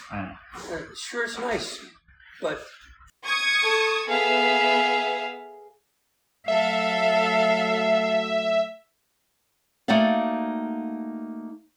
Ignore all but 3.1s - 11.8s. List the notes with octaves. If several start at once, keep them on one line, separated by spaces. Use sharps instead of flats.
C#6 D#6 G#6
A4
B3 G#4 E5 F5
F#3 A3 A4 E5 F5
A3 A#3 D#4 F#4 D5 F5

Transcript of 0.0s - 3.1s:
Ah. Uh, sure, it's nice, but